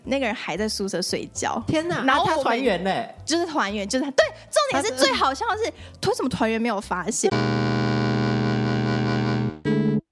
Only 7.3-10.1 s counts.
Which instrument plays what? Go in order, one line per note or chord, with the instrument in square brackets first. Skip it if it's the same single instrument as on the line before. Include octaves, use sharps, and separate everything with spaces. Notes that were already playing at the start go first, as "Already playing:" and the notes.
[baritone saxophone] D#2 [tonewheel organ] B2 G#3
[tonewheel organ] D3 G#3 A3 [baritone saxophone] E4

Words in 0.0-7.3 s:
那个人还在宿舍睡觉。天哪！然后他团员呢？就是团员，就是他。对，重点是最好笑的是，为什么团员没有发现？